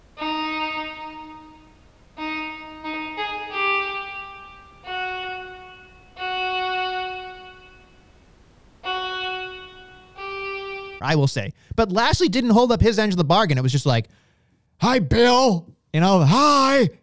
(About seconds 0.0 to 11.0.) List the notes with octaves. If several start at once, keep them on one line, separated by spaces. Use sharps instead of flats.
D#4
D#4
D#4
G#4
G4
F#4
F#4
F#4
G4